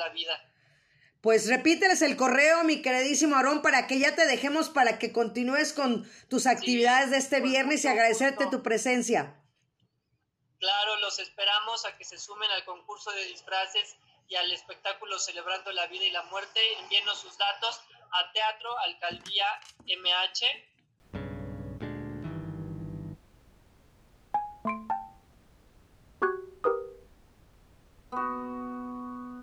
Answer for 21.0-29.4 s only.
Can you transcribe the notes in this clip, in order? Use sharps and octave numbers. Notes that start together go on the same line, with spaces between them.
B1 G2 C#3
D2 A#2 G#3 D4
G1 G2 D#3 E3
G#5
A3 C6 D7
G5 A5
F#4 G4 C#6 F#6 G#6
G4 A#4 B4 D#6
B3 F#4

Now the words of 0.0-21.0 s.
la vida. Pues repíteles el correo, mi queridísimo Aarón, para que ya te dejemos para que continúes con tus actividades de este viernes y agradecerte tu presencia. Claro, los esperamos a que se sumen al concurso de disfraces y al espectáculo Celebrando la Vida y la Muerte. Envíenos sus datos a teatro alcaldía mh